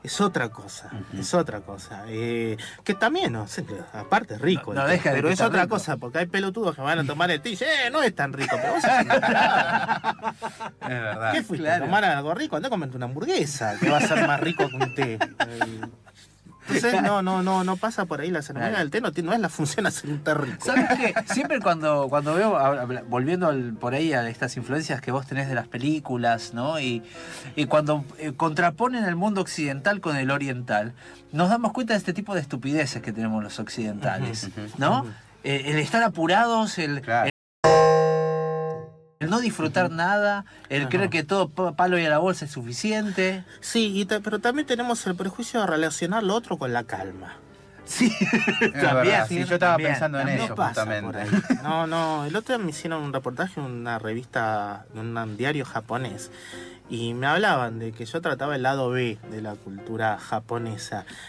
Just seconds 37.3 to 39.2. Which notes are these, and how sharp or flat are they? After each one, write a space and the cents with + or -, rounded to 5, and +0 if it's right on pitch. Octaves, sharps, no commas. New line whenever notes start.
D#3 +40 C4 +25